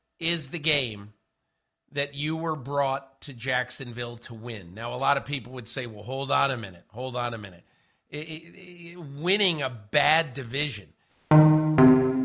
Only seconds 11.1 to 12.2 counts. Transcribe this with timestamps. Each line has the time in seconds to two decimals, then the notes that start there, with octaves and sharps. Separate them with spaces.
11.31 D#3
11.78 C3